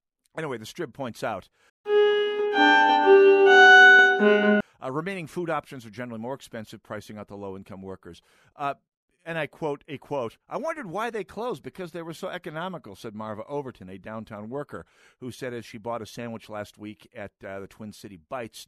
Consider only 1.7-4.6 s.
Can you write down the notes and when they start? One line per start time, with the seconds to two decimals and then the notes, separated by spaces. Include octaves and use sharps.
1.88 G#4
2.54 D4 G5
3.04 G4
3.47 F#5
4.20 G#3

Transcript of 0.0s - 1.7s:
Anyway, the Strib points out